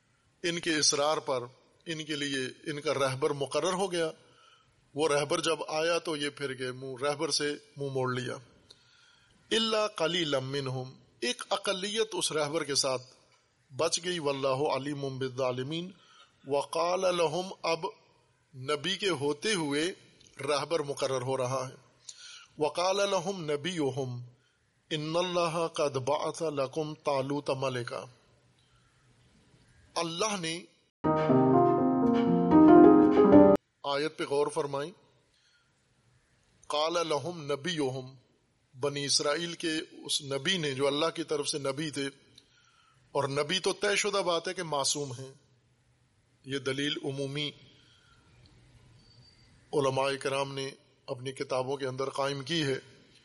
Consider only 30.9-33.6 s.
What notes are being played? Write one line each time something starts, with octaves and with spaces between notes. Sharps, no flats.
D#3 D#4
C3
F4
C4
A#3
F3
D#4 G4
F4
C4
G#4
C4
G#4
G3
D4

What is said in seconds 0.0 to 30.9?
ان کے اسرار پر، ان کے لیے ان کا رہبر مقرر ہو گیا۔ وہ رہبر جب آیا تو یہ پھر گئے منہ رہبر سے منہ موڑ لیا۔ اللہ کلی لمن ایک اقلیت اس رہبر کے ساتھ بچ گئی۔ واللہ علیم بالظالمین۔ وقال لهم، اب نبی کے ہوتے ہوئے رہبر مقرر ہو رہا ہے۔ وقال لهم نبیہم ان اللہ قد بعث لکم طالوت ملکا اللہ نے